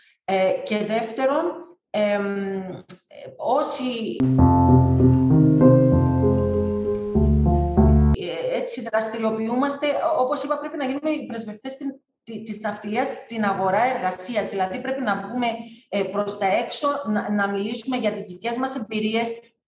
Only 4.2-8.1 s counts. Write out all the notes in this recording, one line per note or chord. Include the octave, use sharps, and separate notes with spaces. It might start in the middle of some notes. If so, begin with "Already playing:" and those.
Already playing: C3
F2
C3
C3
D#3
C3 C5
F2
G#3
G#3
G#3
D2
F3
D2